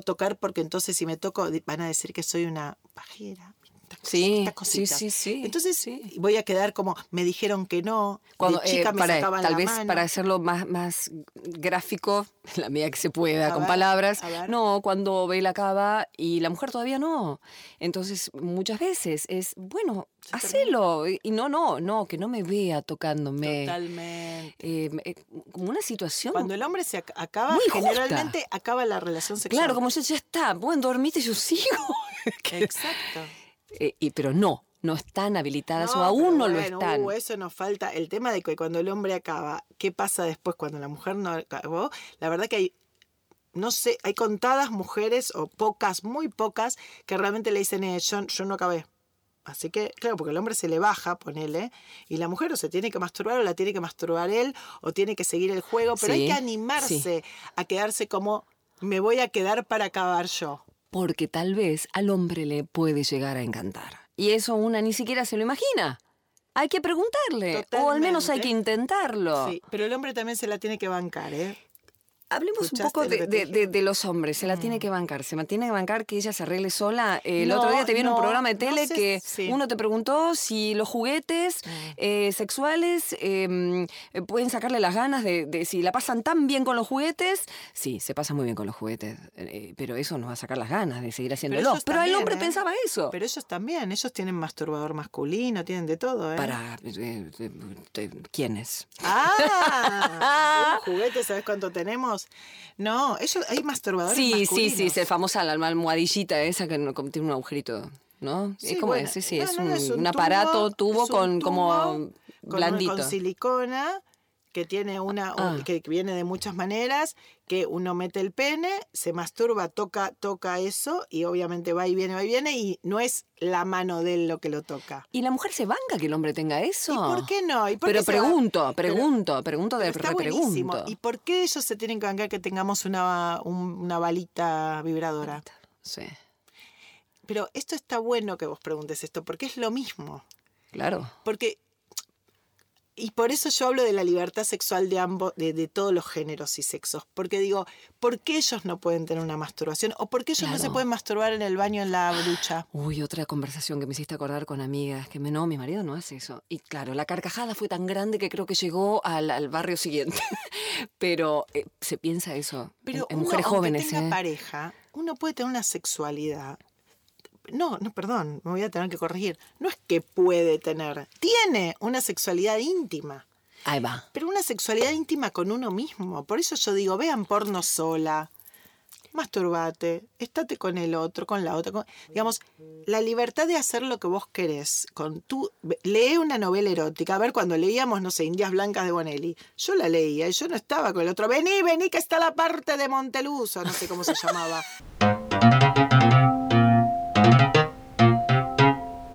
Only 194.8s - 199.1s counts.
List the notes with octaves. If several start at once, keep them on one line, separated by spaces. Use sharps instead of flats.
G#2
G2
A#2
C3
C#3
C#3
C3
A#2
C3
A#2
G#2
A#2
C3
C#3
D#3
A#2
C3
C#3